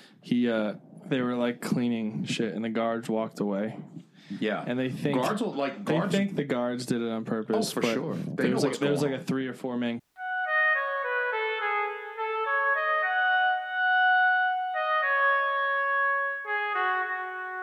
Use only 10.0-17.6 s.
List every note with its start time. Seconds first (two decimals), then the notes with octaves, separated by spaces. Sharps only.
10.18 F#5
10.46 D#5
10.75 C#5
11.04 B4
11.32 A4
11.60 G#4
12.17 A4
12.46 C#5
12.75 D#5
13.03 F#5
13.61 F#5
14.75 D#5
15.03 C#5
16.46 G#4
16.75 F#4
17.03 F#4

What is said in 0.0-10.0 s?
he, uh, they were like cleaning shit, and the guards walked away, Yeah, and they think guards will like they guards. think the guards did it on purpose. Oh, for but sure. They There know was like what's there was like going a three or four man